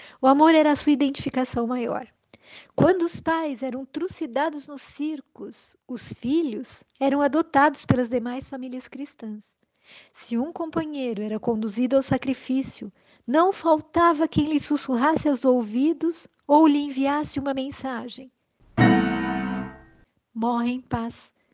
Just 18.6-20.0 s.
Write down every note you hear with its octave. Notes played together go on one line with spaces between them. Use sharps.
C2 E3 A3 B3 F#5 A#6